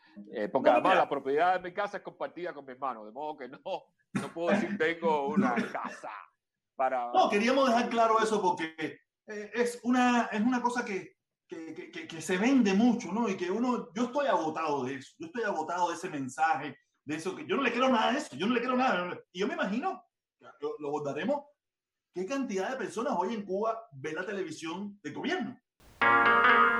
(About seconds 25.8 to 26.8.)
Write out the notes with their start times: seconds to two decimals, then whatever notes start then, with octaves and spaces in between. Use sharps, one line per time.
26.01 A#2 A#3 C#4
26.26 G#3 A#3
26.44 B3
26.49 G#3 A#3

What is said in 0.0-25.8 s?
Eh, porque No, además mira. la propiedad de mi casa es compartida con mi hermano, de modo que no, no puedo decir tengo una casa para... No, queríamos dejar claro eso porque eh, es, una, es una cosa que, que, que- que- se vende mucho, ¿no? Y que uno, yo estoy agotado de eso, yo estoy agotado de ese mensaje, de eso, que yo no le quiero nada de eso, yo no le quiero nada. Y yo me imagino, lo, lo abordaremos, qué cantidad de personas hoy en Cuba ven la televisión del gobierno.